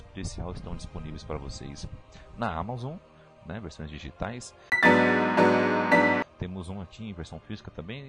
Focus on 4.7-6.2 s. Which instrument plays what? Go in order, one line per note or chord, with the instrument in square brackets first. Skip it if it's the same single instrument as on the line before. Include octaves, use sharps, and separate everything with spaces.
[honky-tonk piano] B6
G#2 F#3 B3 D4 A6
G#2 F#3 B3 D4
G#2 F#3 B3 D4 B6